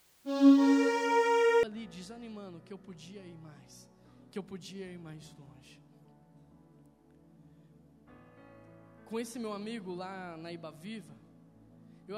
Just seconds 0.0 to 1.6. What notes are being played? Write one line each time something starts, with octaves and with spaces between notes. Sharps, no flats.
C#4
A#4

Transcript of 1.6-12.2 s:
ali desanimando que eu podia ir mais que eu podia ir mais longe. Com esse meu amigo lá na Iba Viva, eu